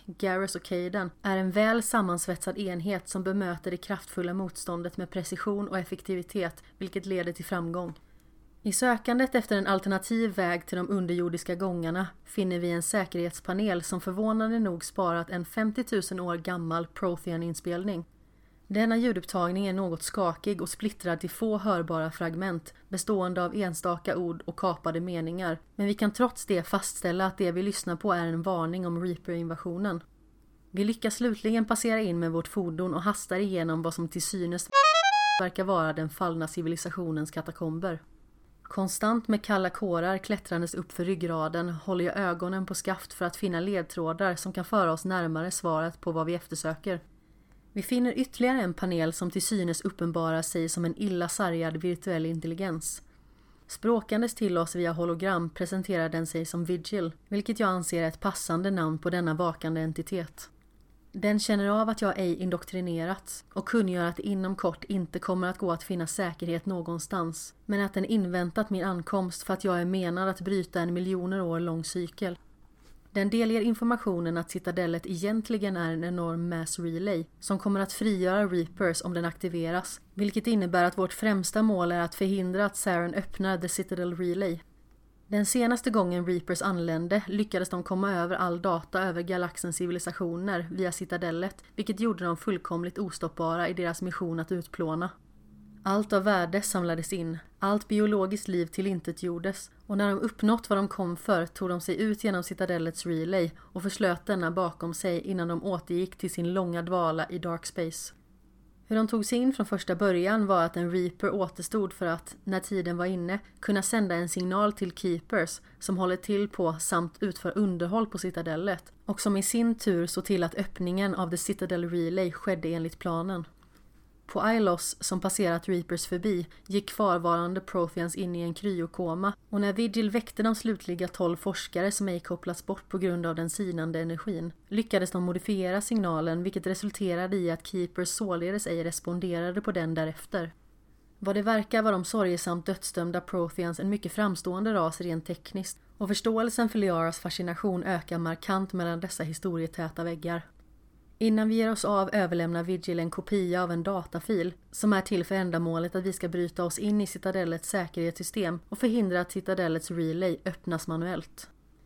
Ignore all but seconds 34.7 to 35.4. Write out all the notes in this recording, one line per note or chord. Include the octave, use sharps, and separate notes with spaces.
C#5
D#5
E5
G5
G#5